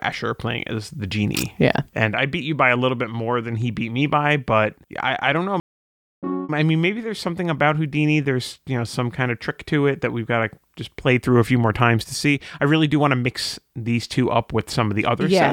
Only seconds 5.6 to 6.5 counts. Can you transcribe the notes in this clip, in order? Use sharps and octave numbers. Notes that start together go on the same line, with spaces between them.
F#3 C#4 F#4